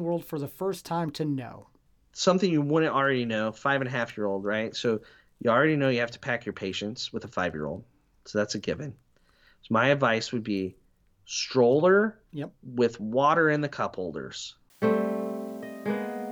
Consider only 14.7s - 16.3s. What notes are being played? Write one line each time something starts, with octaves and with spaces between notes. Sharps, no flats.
G3 A3 C4
D#5
G#3 A#3 B3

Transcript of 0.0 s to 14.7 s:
World for the first time to know? Something you wouldn't already know. Five and a half year old, right? So you already know you have to pack your patience with a five year old. So that's a given. So my advice would be stroller Yep. with water in the cup holders.